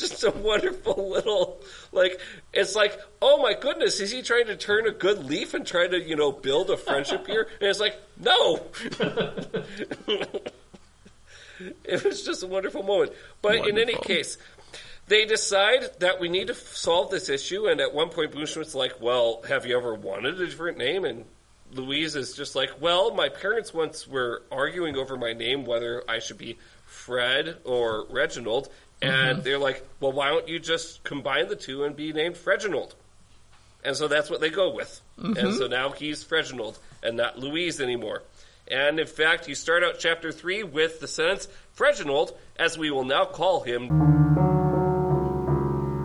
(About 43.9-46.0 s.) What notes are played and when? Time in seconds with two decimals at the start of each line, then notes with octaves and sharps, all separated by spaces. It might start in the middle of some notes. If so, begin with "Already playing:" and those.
Already playing: D#2
44.00 D3
44.37 F#3
44.73 F#3
45.10 C#2
45.47 C#2